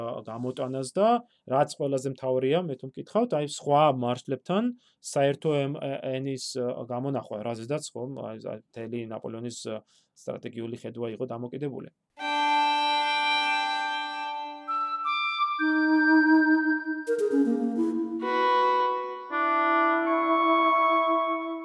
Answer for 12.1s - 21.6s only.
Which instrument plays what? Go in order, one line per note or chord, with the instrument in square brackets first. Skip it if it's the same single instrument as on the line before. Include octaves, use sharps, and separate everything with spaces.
[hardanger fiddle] D4 G5
[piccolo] E6
D6
[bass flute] D#4 [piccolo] G6
[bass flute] A#4
G#4
C#4
A#3
A#3
E4
[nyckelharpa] F#4 B4
[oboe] D4 [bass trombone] E4
[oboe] C#6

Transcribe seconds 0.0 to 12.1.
გამოტანას და რაც ყველაზე მთავარია, მე თუ მკითხავთ, აი სხვა მარშლებთან საერთო ენის გამონახვა, რაზედაც ხომ აი თელი ნაპოლეონის სტრატეგიული ხედვა იყო დამოკიდებული.